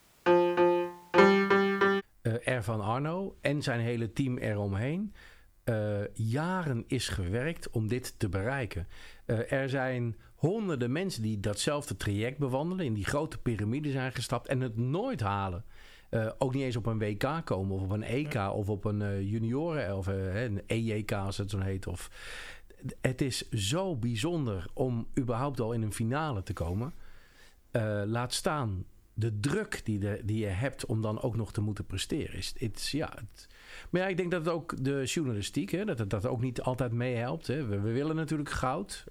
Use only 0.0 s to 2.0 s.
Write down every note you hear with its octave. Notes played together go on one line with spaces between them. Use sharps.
F3
F3
F3
G3
G3
G3